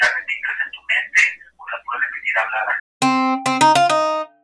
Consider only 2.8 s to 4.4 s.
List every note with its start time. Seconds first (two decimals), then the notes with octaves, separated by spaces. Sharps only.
3.02 C4
3.46 C4
3.61 D#4
3.75 F4
3.90 D#4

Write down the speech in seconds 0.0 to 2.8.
la repites en tu mente, o la puedes repetir hablar